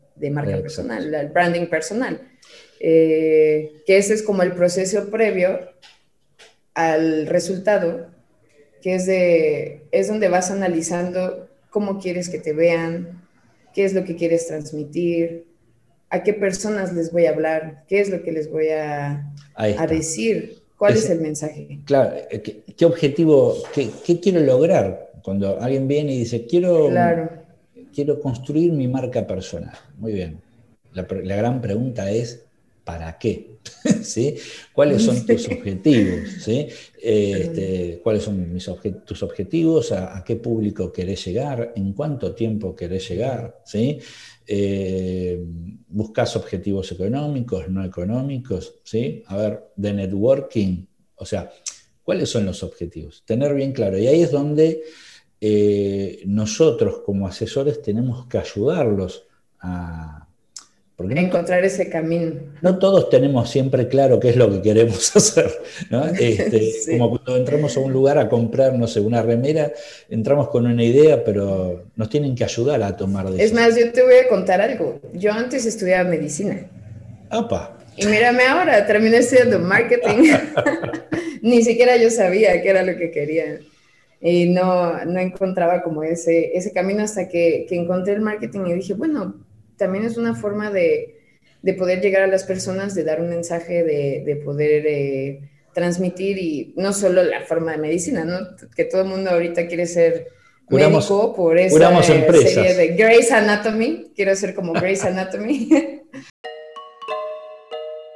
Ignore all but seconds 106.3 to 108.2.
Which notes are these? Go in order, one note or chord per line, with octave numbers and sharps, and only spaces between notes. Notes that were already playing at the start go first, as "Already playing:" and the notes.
A#4 D#5 F#5 A#6
C#6
C#6
A4 D#5 F#5 C6
A#4 D#5 F#5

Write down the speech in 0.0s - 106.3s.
de marca personal, el branding personal, eh, que ese es como el proceso previo al resultado, que es, de, es donde vas analizando cómo quieres que te vean, qué es lo que quieres transmitir, a qué personas les voy a hablar, qué es lo que les voy a, decir, cuál es, el mensaje. Claro, eh, ¿qué, objetivo, qué, quiero lograr? Cuando alguien viene y dice, quiero, quiero construir mi marca personal. Muy bien. La, la gran pregunta es, ¿para qué? ¿sí? ¿Cuáles son tus objetivos? ¿sí? Este, ¿Cuáles son mis tus objetivos? ¿A, qué público querés llegar? ¿En cuánto tiempo querés llegar? ¿sí? Eh, ¿Buscas objetivos económicos, no económicos? ¿sí? A ver, de networking, o sea, ¿cuáles son los objetivos? Tener bien claro. Y ahí es donde eh, nosotros como asesores tenemos que ayudarlos a porque encontrar ese camino. No todos tenemos siempre claro qué es lo que queremos hacer. Este, como cuando entramos a un lugar a comprar, no sé, una remera, entramos con una idea, pero nos tienen que ayudar a tomar decisiones. Es más, yo te voy a contar algo. Yo antes estudiaba medicina. ¡Apa! Y mírame ahora, terminé estudiando marketing. Ni siquiera yo sabía qué era lo que quería. Y no, no encontraba como ese, ese camino hasta que, que encontré el marketing y dije, bueno, también es una forma de, poder llegar a las personas, de dar un mensaje, de, poder eh, transmitir y no solo la forma de medicina, ¿no? Que todo el mundo ahorita quiere ser médico por esa serie de Grey's Anatomy, quiero ser como Grey's Anatomy.